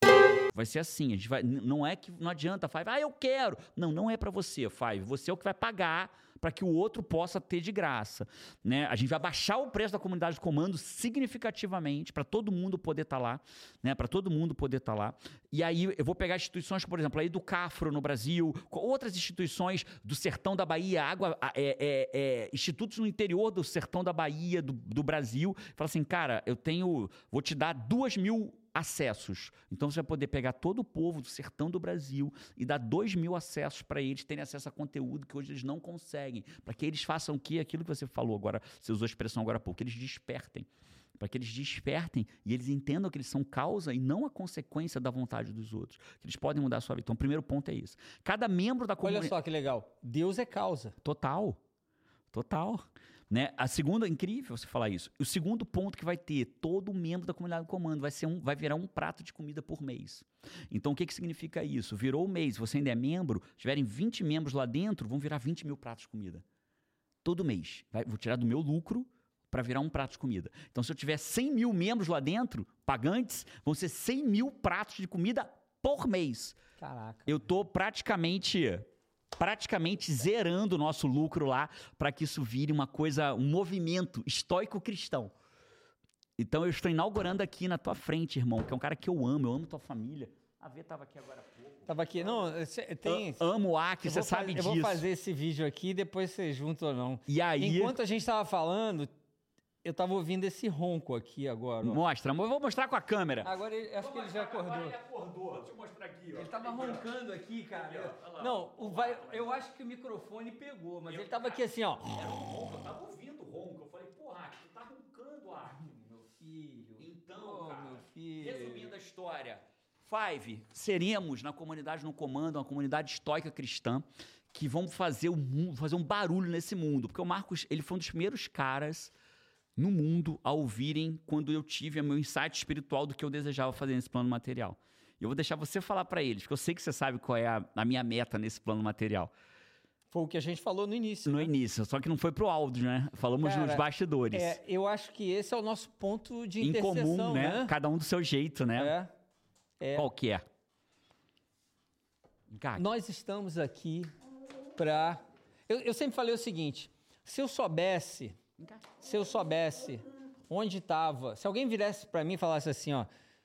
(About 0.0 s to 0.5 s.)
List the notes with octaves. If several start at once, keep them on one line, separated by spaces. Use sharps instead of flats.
G4 G#4 C5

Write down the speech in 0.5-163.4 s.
Vai ser assim, a gente vai, não é que não adianta, Five, ah, eu quero. Não, não é para você, Five. Você é o que vai pagar para que o outro possa ter de graça. Né? A gente vai baixar o preço da comunidade de comando significativamente para todo mundo poder estar tá lá, né? para todo mundo poder estar tá lá. E aí eu vou pegar instituições, por exemplo, aí do Cafro no Brasil, outras instituições do sertão da Bahia, água, é, é, é, institutos no interior do sertão da Bahia, do, do Brasil. Fala assim, cara, eu tenho, vou te dar duas mil acessos. Então você vai poder pegar todo o povo do sertão do Brasil e dar dois mil acessos para eles terem acesso a conteúdo que hoje eles não conseguem. Para que eles façam o que? Aquilo que você falou agora, você usou a expressão agora há pouco, que eles despertem. Para que eles despertem e eles entendam que eles são causa e não a consequência da vontade dos outros. Que eles podem mudar a sua vida. Então, o primeiro ponto é isso. Cada membro da comunidade. Olha só que legal. Deus é causa. Total. Total. Né? A segunda, incrível você falar isso. O segundo ponto que vai ter, todo membro da comunidade do comando vai, ser um, vai virar um prato de comida por mês. Então, o que, que significa isso? Virou o mês, você ainda é membro, tiverem 20 membros lá dentro, vão virar 20 mil pratos de comida. Todo mês. Vai, vou tirar do meu lucro para virar um prato de comida. Então, se eu tiver 100 mil membros lá dentro, pagantes, vão ser 100 mil pratos de comida por mês. Caraca. Eu tô praticamente praticamente zerando o nosso lucro lá para que isso vire uma coisa, um movimento estoico cristão. Então eu estou inaugurando aqui na tua frente, irmão, que é um cara que eu amo, eu amo tua família. A V estava aqui agora há pouco. Tava aqui, não, tem. Eu amo o Aki, você sabe disso. Eu vou fazer esse vídeo aqui e depois você junta ou não. E aí. Enquanto a gente estava falando, eu tava ouvindo esse ronco aqui agora. Ó. Mostra, eu vou mostrar com a câmera. Agora ele, acho vou que ele já acordou. Agora ele acordou. Deixa eu mostrar aqui, ó. Ele tava roncando aqui, cara. Aqui, não, o vai, eu acho que o microfone pegou, mas eu, ele tava aqui assim, ó. Era um ronco, eu tava ouvindo o ronco. Eu falei, porra, tu tá roncando Arthur. Meu filho. Então, Oh, cara, meu filho. resumindo a história, Five, seríamos na comunidade no comando, uma comunidade estoica cristã, que vamos fazer, o mundo, fazer um barulho nesse mundo. Porque o Marcos, ele foi um dos primeiros caras no mundo a ouvirem quando eu tive o meu insight espiritual do que eu desejava fazer nesse plano material. E eu vou deixar você falar para eles, porque eu sei que você sabe qual é a, a minha meta nesse plano material. Foi o que a gente falou no início. No né? início, só que não foi pro áudio, né? Falamos Cara, nos bastidores. É, eu acho que esse é o nosso ponto de em comum, né? Cada um do seu jeito, né? É. É. Qual que é? Nós estamos aqui para. Eu, eu sempre falei o seguinte: se eu soubesse, se eu soubesse onde estava, se alguém virasse para mim e falasse assim, ó,